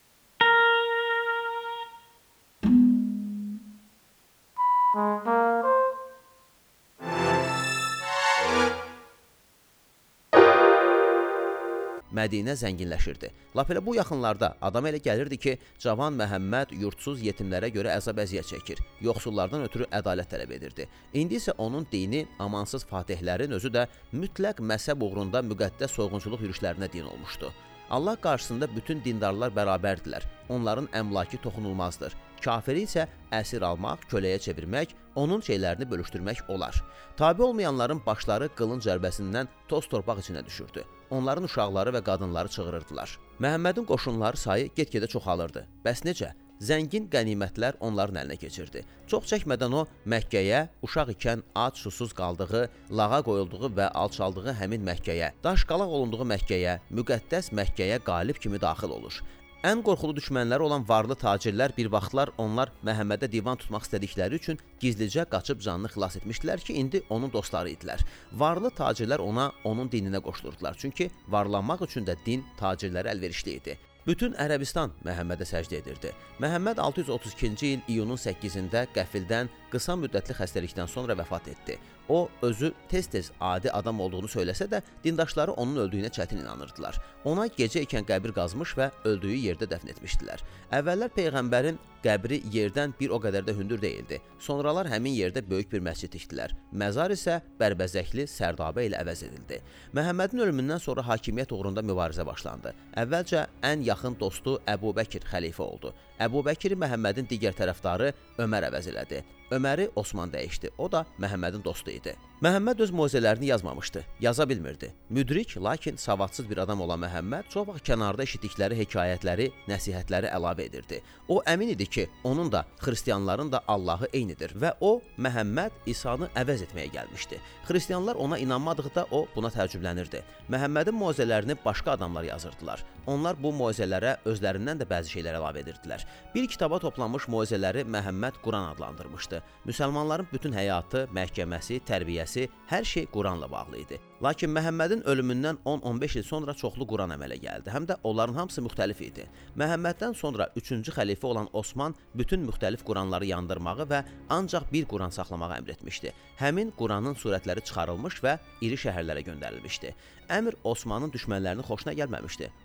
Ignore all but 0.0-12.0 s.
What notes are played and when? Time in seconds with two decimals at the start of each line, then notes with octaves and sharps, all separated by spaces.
0.41 A#4
2.63 G#3 B3
4.58 B5
4.95 G#3
5.26 A#3
5.63 C5
6.97 F2 C3 E3 A5
7.33 E6 A6 E7
7.99 C#5 F#5 A5 A#5 C6
8.35 E2 A#4 B4 G#5 D6 F6
10.33 F4 G4 A#4 B4 C#5 D#5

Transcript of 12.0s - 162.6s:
Mədinə zənginləşirdi. Lap elə bu yaxınlarda adam elə gəlirdi ki, cavan Məhəmməd yurdsuz yetimlərə görə əzab-əziyyət çəkir. Yoxsullardan ötürü ədalət tələb edirdi. İndi isə onun dini amansız fatihlərin özü də mütləq məzhəb uğrunda müqəddəs soyğunçuluq yürüşlərinə din olmuşdu. Allah qarşısında bütün dindarlar bərabərdirlər. Onların əmlakı toxunulmazdır. Kafiri isə əsir almaq, köləyə çevirmək, onun şeylərini bölüşdürmək olar. Tabe olmayanların başları qılınc zərbəsindən toz torpaq içinə düşürdü. Onların uşaqları və qadınları çığırırdılar. Məhəmmədin qoşunları sayı get-gedə çoxalırdı. Bəs necə? Zəngin qənimətlər onların əlinə keçirdi. Çox çəkmədən o Məkkəyə, uşaq ikən ac susuz qaldığı, lağa qoyulduğu və alçaldığı həmin Məkkəyə, daş qalaq olunduğu Məkkəyə, müqəddəs Məkkəyə qalib kimi daxil olur. Ən qorxulu düşmənləri olan varlı tacirlər bir vaxtlar onlar Məhəmmədə divan tutmaq istədikləri üçün gizlicə qaçıb canını xilas etmişdilər ki, indi onun dostları idilər. Varlı tacirlər ona onun dininə qoşulurdular. Çünki varlanmaq üçün də din tacirlərə əlverişli idi. Bütün Ərəbistan Məhəmmədə səcdə edirdi. Məhəmməd 632-ci il iyunun 8-də qəfildən qısa müddətli xəstəlikdən sonra vəfat etdi. O özü tez-tez adi adam olduğunu söyləsə də, dindaşları onun öldüyünə çətin inanırdılar. Ona gecə ikən qəbir qazmış və öldüyü yerdə dəfn etmişdilər. Əvvəllər peyğəmbərin qəbri yerdən bir o qədər də hündür deyildi. Sonralar həmin yerdə böyük bir məscid tikdilər. Məzar isə bərbəzəkli sərdabə ilə əvəz edildi. Məhəmmədin ölümündən sonra hakimiyyət uğrunda mübarizə başlandı. Əvvəlcə ən yaxın dostu Əbu Bəkir xəlifə oldu. Əbu Bəkir Məhəmmədin digər tərəfdarı Ömər əvəz elədi. Öməri Osman dəyişdi. O da Məhəmmədin dostu idi. Məhəmməd öz moizələrini yazmamışdı, yaza bilmirdi. Müdrik, lakin savadsız bir adam olan Məhəmməd çox vaxt kənarda eşitdikləri hekayətləri, nəsihətləri əlavə edirdi. O əmin idi ki, onun da, xristianların da Allahı eynidir və o Məhəmməd İsa'nı əvəz etməyə gəlmişdi. Xristianlar ona inanmadıqda o buna təəccüblənirdi. Məhəmmədin moizələrini başqa adamlar yazırdılar. Onlar bu moizələrə özlərindən də bəzi şeylər əlavə edirdilər. Bir kitaba toplanmış moizələri Məhəmməd Quran adlandırmışdı. Müsəlmanların bütün həyatı, məhkəməsi, tərbiyəsi, hər şey Quranla bağlı idi. Lakin Məhəmmədin ölümündən 10-15 il sonra çoxlu Quran əmələ gəldi. Həm də onların hamısı müxtəlif idi. Məhəmməddən sonra 3-cü xəlifə olan Osman bütün müxtəlif Quranları yandırmağı və ancaq bir Quran saxlamağı əmr etmişdi. Həmin Quranın surətləri çıxarılmış və iri şəhərlərə göndərilmişdi. Əmr Osmanın düşmənlərinin xoşuna gəlməmişdi.